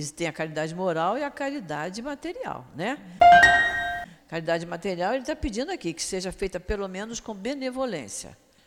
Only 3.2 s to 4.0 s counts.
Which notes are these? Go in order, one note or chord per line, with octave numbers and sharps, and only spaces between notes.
F5
G6
A#6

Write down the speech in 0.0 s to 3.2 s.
tem a caridade moral e a caridade material, né?